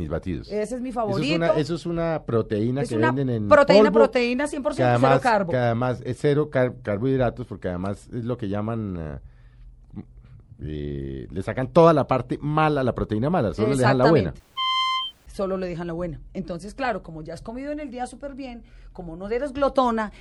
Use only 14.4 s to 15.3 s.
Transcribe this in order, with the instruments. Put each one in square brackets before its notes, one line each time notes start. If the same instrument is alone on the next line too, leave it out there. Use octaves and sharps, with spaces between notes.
[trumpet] C6 [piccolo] G7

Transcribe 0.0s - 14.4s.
mis batidos. Ese es mi Eso favorito. es una, eso es una proteína Es que una venden en proteína, polvo, proteína 100% que cero además, carbo. que además es cero car- carbohidratos, porque además es lo que llaman... eh, le sacan toda la parte mala, la proteína mala, solo le dejan la buena.